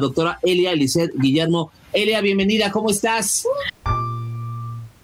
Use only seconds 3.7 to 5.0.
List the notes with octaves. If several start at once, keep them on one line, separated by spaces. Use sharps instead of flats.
A#2 D6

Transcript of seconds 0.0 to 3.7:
doctora Elia Eliseth Guillermo Elia, bienvenida, ¿cómo estás?